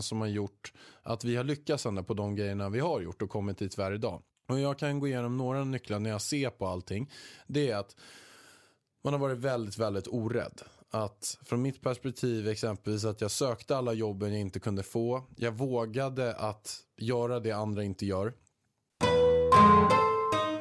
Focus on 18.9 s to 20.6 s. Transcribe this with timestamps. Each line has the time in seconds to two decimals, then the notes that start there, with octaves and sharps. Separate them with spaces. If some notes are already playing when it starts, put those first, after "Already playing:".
19.01 E2 B4
19.52 F2 D3 G#3 C6
19.90 A4 C5
20.32 D#4